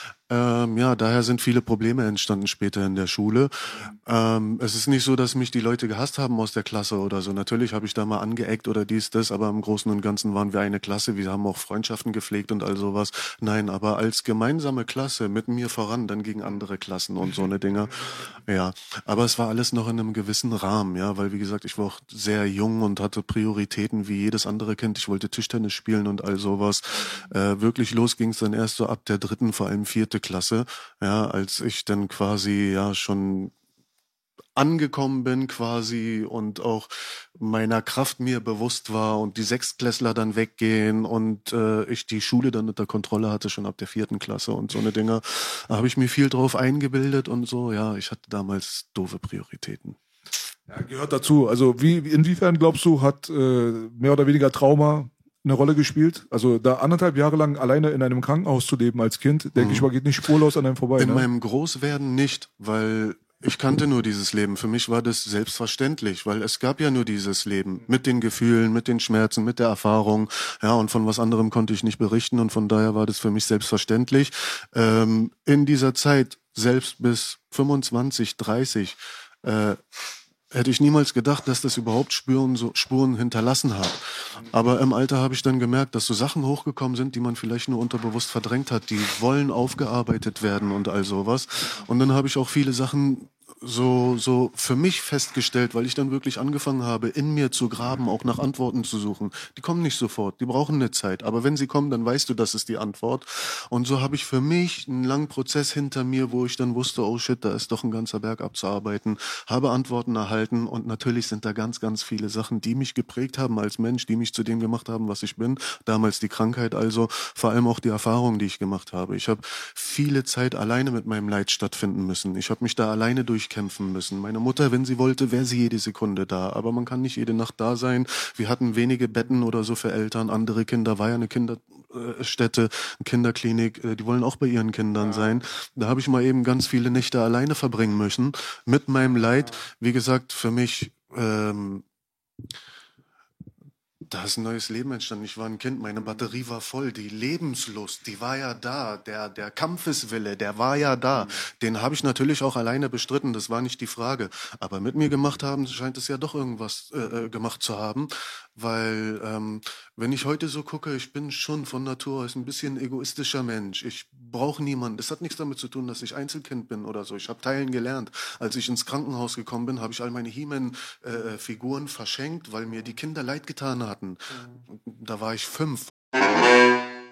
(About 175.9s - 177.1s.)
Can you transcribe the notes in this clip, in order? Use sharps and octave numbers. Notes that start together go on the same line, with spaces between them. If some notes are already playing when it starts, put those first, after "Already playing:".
C3
G2
G#2
E2
B2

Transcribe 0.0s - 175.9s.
Ähm, ja, daher sind viele Probleme entstanden später in der Schule. Ähm, es ist nicht so, dass mich die Leute gehasst haben aus der Klasse oder so. Natürlich habe ich da mal angeeckt oder dies, das, aber im Großen und Ganzen waren wir eine Klasse. Wir haben auch Freundschaften gepflegt und all sowas. Nein, aber als gemeinsame Klasse mit mir voran, dann gegen andere Klassen und so eine Dinge. Ja, aber es war alles noch in einem gewissen Rahmen, ja, weil wie gesagt, ich war auch sehr jung und hatte Prioritäten wie jedes andere Kind. Ich wollte Tischtennis spielen und all sowas. Äh, wirklich los ging es dann erst so ab der dritten, vor allem vierte Klasse, ja, als ich dann quasi ja schon angekommen bin quasi und auch meiner Kraft mir bewusst war und die Sechstklässler dann weggehen und äh, ich die Schule dann unter Kontrolle hatte schon ab der vierten Klasse und so eine Dinge, da habe ich mir viel drauf eingebildet und so, ja, ich hatte damals doofe Prioritäten. Ja, gehört dazu. Also wie, inwiefern glaubst du, hat äh, mehr oder weniger Trauma eine Rolle gespielt? Also da anderthalb Jahre lang alleine in einem Krankenhaus zu leben als Kind, denke Mhm. ich mal, geht nicht spurlos an einem vorbei. In ne? meinem Großwerden nicht, weil ich kannte nur dieses Leben. Für mich war das selbstverständlich, weil es gab ja nur dieses Leben mit den Gefühlen, mit den Schmerzen, mit der Erfahrung. Ja, und von was anderem konnte ich nicht berichten und von daher war das für mich selbstverständlich. Ähm, in dieser Zeit, selbst bis 25, 30, äh, hätte ich niemals gedacht, dass das überhaupt Spuren, so Spuren hinterlassen hat. Aber im Alter habe ich dann gemerkt, dass so Sachen hochgekommen sind, die man vielleicht nur unterbewusst verdrängt hat, die wollen aufgearbeitet werden und all sowas. Und dann habe ich auch viele Sachen so, so für mich festgestellt, weil ich dann wirklich angefangen habe, in mir zu graben, auch nach Antworten zu suchen. Die kommen nicht sofort, die brauchen eine Zeit. Aber wenn sie kommen, dann weißt du, das ist die Antwort. Und so habe ich für mich einen langen Prozess hinter mir, wo ich dann wusste, oh shit, da ist doch ein ganzer Berg abzuarbeiten, habe Antworten erhalten und natürlich sind da ganz, ganz viele Sachen, die mich geprägt haben als Mensch, die mich zu dem gemacht haben, was ich bin. Damals die Krankheit also, vor allem auch die Erfahrungen, die ich gemacht habe. Ich habe viele Zeit alleine mit meinem Leid stattfinden müssen. Ich habe mich da alleine durchkämpfen müssen. Meine Mutter, wenn sie wollte, wäre sie jede Sekunde da. Aber man kann nicht jede Nacht da sein. Wir hatten wenige Betten oder so für Eltern. Andere Kinder war ja eine Kinderstätte, eine Kinderklinik. äh, Die wollen auch bei ihren Kindern sein. Da habe ich mal eben ganz viele Nächte alleine verbringen müssen. Mit meinem Leid. Wie gesagt, für mich ähm, da ist ein neues Leben entstanden. Ich war ein Kind, meine Batterie war voll, die Lebenslust, die war ja da, der, der Kampfeswille, der war ja da. Den habe ich natürlich auch alleine bestritten, das war nicht die Frage. Aber mit mir gemacht haben, scheint es ja doch irgendwas äh, äh, gemacht zu haben, weil ähm, wenn ich heute so gucke, ich bin schon von Natur aus ein bisschen egoistischer Mensch. Ich brauche niemanden. Das hat nichts damit zu tun, dass ich Einzelkind bin oder so. Ich habe teilen gelernt. Als ich ins Krankenhaus gekommen bin, habe ich all meine He-Man-Figuren verschenkt, weil mir die Kinder leid getan hatten. Da war ich fünf.